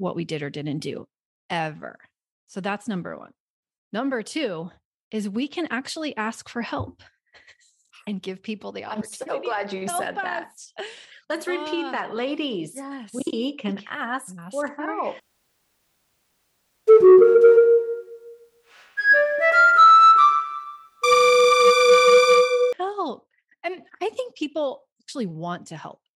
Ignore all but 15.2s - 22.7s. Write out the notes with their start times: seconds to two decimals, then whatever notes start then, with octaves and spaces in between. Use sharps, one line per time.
16.88 A4
17.02 F#4
17.19 A#4
17.42 A#4
18.97 G#6
19.13 D5
19.39 E5
19.53 F6
19.77 E6
20.17 D6
21.03 B4 D6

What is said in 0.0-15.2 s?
what we did or didn't do ever. So that's number one. Number two is we can actually ask for help and give people the I'm so glad you said that. Let's repeat Ah, that, ladies. Yes. We can can ask, ask for help.